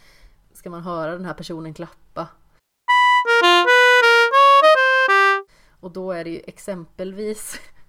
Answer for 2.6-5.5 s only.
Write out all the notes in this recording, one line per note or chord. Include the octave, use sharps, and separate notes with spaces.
B5
A#4
F4
B4
A#4
C#5
D#5
C5
G4